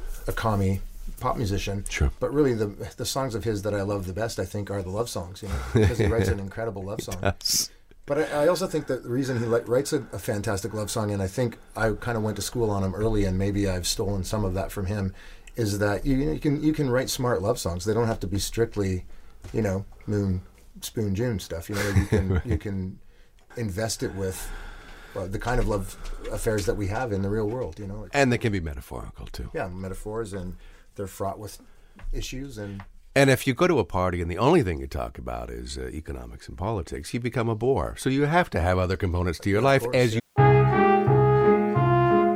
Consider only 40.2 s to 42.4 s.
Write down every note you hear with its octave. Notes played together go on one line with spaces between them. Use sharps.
C2 G#4
A#2 G#3 G4
C2 G#4
A#2 G#3
C2 F4
A#2 G#3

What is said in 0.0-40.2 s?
a commie pop musician. Sure. But really, the the songs of his that I love the best, I think, are the love songs. You know, because he writes an incredible love song. But I, I also think that the reason he li- writes a, a fantastic love song, and I think I kind of went to school on him early, and maybe I've stolen some of that from him, is that you, you can you can write smart love songs. They don't have to be strictly, you know, Moon Spoon June stuff. You know, you can you can invest it with uh, the kind of love affairs that we have in the real world. You know, And they can be metaphorical too. yeah, metaphors, and they're fraught with issues and. And if you go to a party and the only thing you talk about is uh, economics and politics, you become a bore. So you have to have other components to your life, course, as yeah.